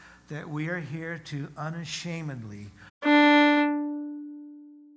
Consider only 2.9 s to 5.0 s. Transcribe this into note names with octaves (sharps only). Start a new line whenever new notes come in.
D4